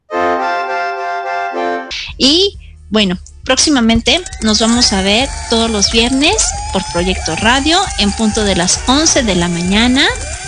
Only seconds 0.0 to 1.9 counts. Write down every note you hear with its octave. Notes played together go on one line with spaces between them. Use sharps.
C4 F4 A4 C5 D#5
G4 C5 F5 A5
G4 C5 F5 A5
G4 C5 F5 A5
G4 C5 F5 A5
C4 F4 A4 D5 G5